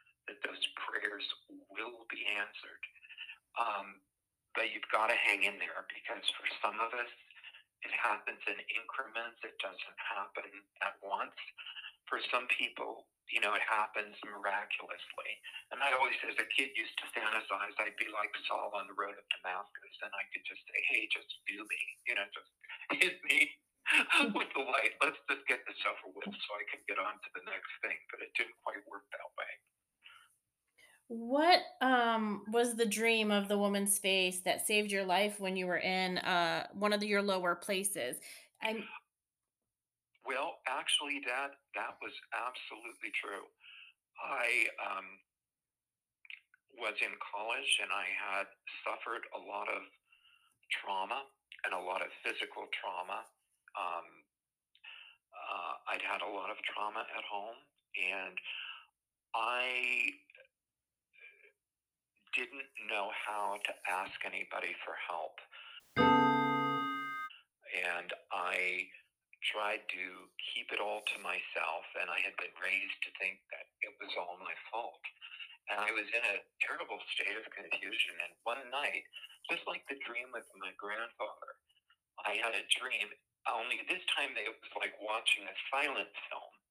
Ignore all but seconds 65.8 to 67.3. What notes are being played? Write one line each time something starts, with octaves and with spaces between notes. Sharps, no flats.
C#3 B3 A4 D#6 G6 C7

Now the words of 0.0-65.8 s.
that those prayers will be answered. Um, but you've got to hang in there because for some of us, it happens in increments. It doesn't happen at once. For some people, you know, it happens miraculously. And I always, as a kid, used to fantasize I'd be like Saul on the road of Damascus, and I could just say, "Hey, just do me," you know, just hit me with the light. Let's just get this over with so I can get on to the next thing. But it didn't quite work that way. What um, was the dream of the woman's face that saved your life when you were in uh, one of the, your lower places? And well, actually, that that was absolutely true. I um, was in college and I had suffered a lot of trauma and a lot of physical trauma um, uh, I'd had a lot of trauma at home, and I know how to ask anybody for help.